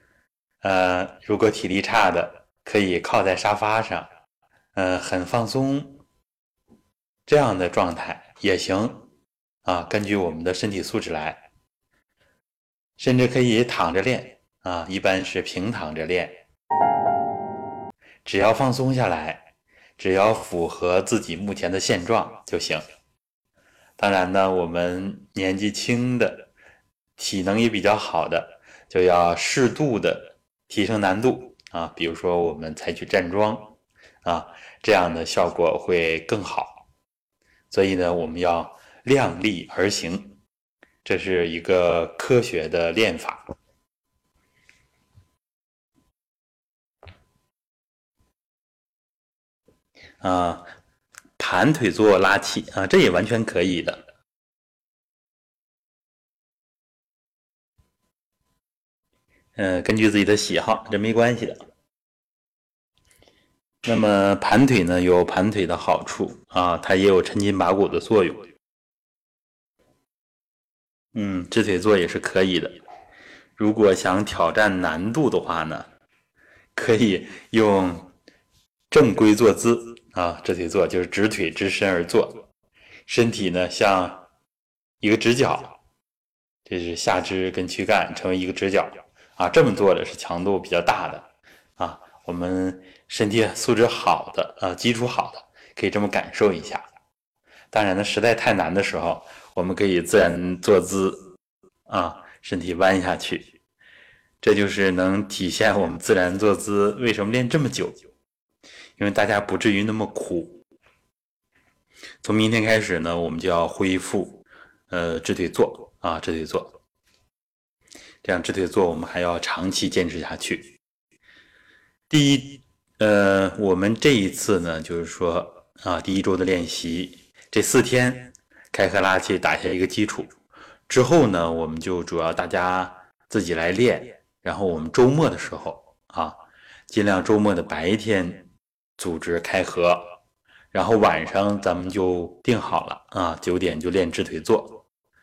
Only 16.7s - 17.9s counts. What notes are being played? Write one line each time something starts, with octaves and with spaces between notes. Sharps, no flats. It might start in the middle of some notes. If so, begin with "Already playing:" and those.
Already playing: G5 A#5
F5 G#5
F5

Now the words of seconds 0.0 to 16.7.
呃，如果体力差的，可以靠在沙发上，呃，很放松，这样的状态也行啊。根据我们的身体素质来，甚至可以躺着练啊，一般是平躺着练。